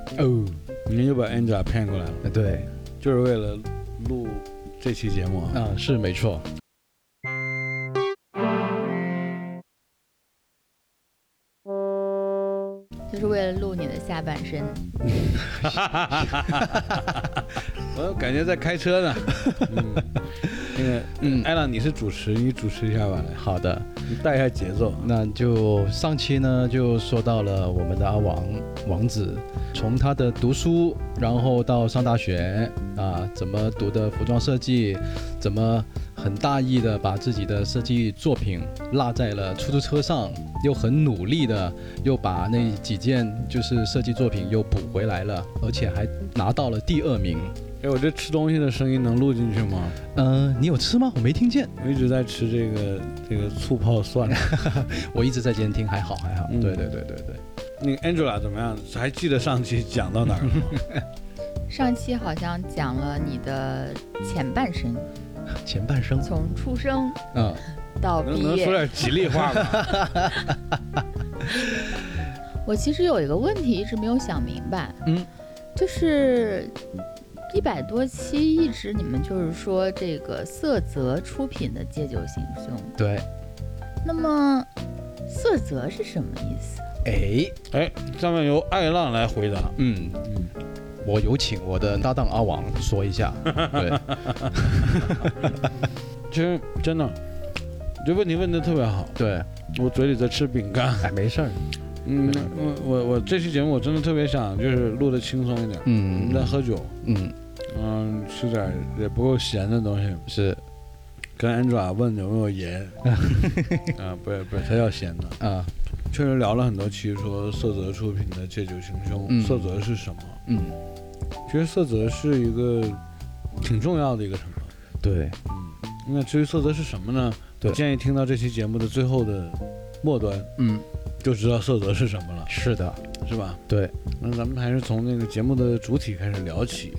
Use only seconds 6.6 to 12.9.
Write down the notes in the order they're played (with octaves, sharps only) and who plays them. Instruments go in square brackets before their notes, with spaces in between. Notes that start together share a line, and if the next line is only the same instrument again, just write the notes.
[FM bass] C3 [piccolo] C7
[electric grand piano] G4 [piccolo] C#6
[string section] A#2 F#3 G3 A3
C3 F3
[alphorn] G3